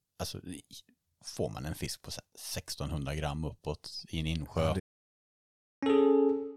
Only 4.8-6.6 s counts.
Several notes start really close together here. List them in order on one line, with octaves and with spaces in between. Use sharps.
C#4 A4 G#4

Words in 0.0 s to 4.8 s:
alltså, får man en fisk på så här 1600 gram uppåt i en insjö